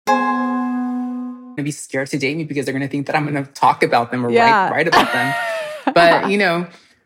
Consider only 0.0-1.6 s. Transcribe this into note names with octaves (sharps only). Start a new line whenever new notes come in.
B3 C5 G#5